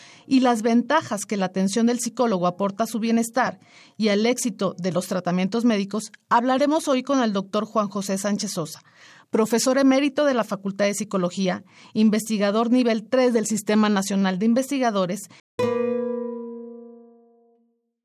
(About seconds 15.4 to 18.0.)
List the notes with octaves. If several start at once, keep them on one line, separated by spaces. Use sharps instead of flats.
A#3 B4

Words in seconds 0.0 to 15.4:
y las ventajas que la atención del psicólogo aporta a su bienestar y al éxito de los tratamientos médicos, hablaremos hoy con el doctor Juan José Sánchez Sosa, profesor emérito de la Facultad de Psicología, investigador nivel 3 del Sistema Nacional de Investigadores